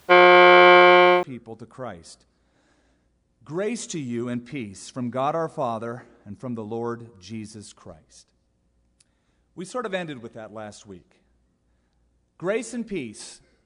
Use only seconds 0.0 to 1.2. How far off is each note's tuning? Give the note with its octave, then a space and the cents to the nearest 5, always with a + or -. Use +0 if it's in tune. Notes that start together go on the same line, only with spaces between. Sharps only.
F3 +40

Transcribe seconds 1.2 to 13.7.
people to Christ. Grace to you and peace from God our Father and from the Lord Jesus Christ. We sort of ended with that last week. Grace and peace,